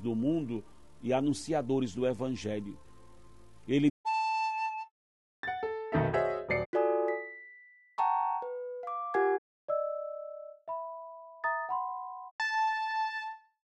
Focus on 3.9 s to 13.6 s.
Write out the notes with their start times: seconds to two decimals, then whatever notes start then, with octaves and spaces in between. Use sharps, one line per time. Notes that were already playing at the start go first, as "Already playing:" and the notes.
4.05 A5
5.43 F#5 A6
5.63 A4
5.92 F1 B1 D#3 D#4 A4 E5
6.13 F#4 G#4 C5 C#5 D#5 E5
6.49 D#1 F#3 D5 C7 C#7
6.73 F4 F#4 A4 D5 G#5 D#6
7.08 B6
7.98 F#5 G5 A5 A#5 C#6
8.42 B4
8.83 F5 D6
9.14 F4 G4 A#4 F#5 G#5 G#6
9.68 D5 D#5 E6
10.68 E5 B5
11.44 E5 A#5 D#6 A6
11.69 F#5 B5 C6
12.40 A5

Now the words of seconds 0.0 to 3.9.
do mundo e anunciadores do Evangelho. Ele